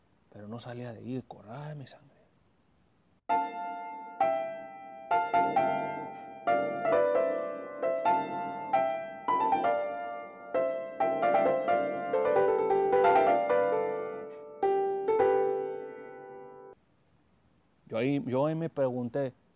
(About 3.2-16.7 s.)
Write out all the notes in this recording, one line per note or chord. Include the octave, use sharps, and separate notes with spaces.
F5 A5
E5 G5
F5 A5
F5 A5
E5 G5
D5 F5
E5
B4 D5
C5 E5
C5 E5
F5 A5
E5 G5
B5
A5
G5
D5 F5
C5 E5
E5 G5
D5 F5
E5 G5
C5 E5
D5 F5
A4 C5
B4 D5
G4 B4
A4
A4
G4
G4 B4
F5 A5
E5 G5
D5 F5
B4 D5
A4
G4
A4
G4 B4